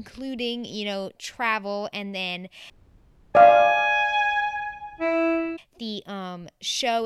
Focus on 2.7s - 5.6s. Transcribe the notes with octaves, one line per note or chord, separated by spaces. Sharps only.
D5 F5 G#5
E4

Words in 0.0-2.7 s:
including you know travel and then